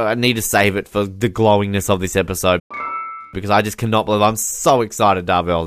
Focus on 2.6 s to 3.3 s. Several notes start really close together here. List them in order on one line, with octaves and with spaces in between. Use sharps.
D6 C#7 C7 E6